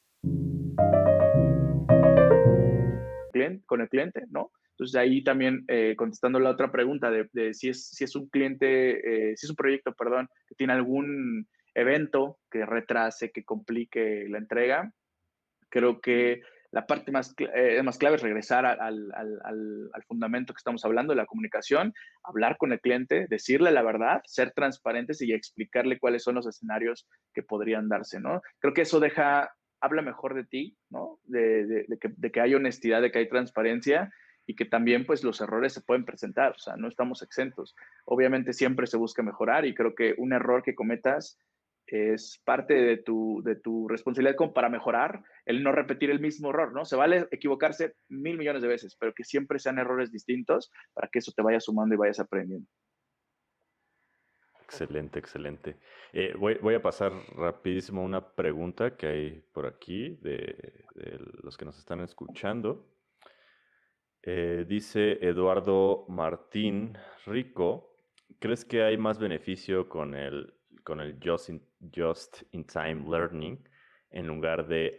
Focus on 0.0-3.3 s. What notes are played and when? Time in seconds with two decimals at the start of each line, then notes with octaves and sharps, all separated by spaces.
0.23 F2 C#3 E3
0.78 G2 E3 D#5 F5
0.92 D5 E5
1.06 C#5 D#5
1.20 C#5 D#5
1.34 C#2 C3 E3
1.89 C2 C3 E3 C#5 D#5
2.03 C#5 D#5
2.17 C5 D5
2.30 A#4 C5
2.45 C2 A#2 F#3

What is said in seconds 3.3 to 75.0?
cliente, con el cliente, ¿no? Entonces ahí también eh, contestando la otra pregunta de, si, es, si es un cliente, eh, si es un proyecto, perdón, que tiene algún evento que retrase, que complique la entrega. Creo que la parte más, eh, más clave es regresar al, fundamento que estamos hablando, de la comunicación, hablar con el cliente, decirle la verdad, ser transparentes y explicarle cuáles son los escenarios que podrían darse, ¿no? Creo que eso deja, habla mejor de ti, ¿no? De, que, de que hay honestidad, de que hay transparencia y que también pues los errores se pueden presentar, o sea, no estamos exentos. Obviamente siempre se busca mejorar y creo que un error que cometas es parte de tu, de tu responsabilidad para mejorar el no repetir el mismo error, ¿no? Se vale equivocarse mil millones de veces, pero que siempre sean errores distintos para que eso te vaya sumando y vayas aprendiendo. Excelente, excelente. Eh, voy, a pasar rapidísimo una pregunta que hay por aquí de, los que nos están escuchando. Eh, dice Eduardo Martín Rico, ¿crees que hay más beneficio con el con el just in, just in time learning en lugar de